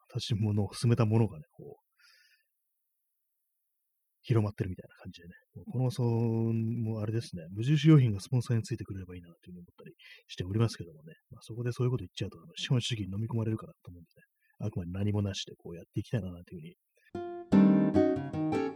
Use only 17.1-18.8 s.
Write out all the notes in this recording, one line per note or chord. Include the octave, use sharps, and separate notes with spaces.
F4
D#3 G3 A3 C4 D4
C#4 D#4 F#4
C#3
D#3
C#4 G4 A4 G5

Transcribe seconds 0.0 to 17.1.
私ものを進めたものがね、こう、広まってるみたいな感じでね。この放送もあれですね、無印良品がスポンサーについてくれればいいなというふうに思ったりしておりますけどもね、まあ、そこでそういうこと言っちゃうと、資本主義に飲み込まれるかなと思うんでね、あくまで何もなしでこうやっていきたいなというふうに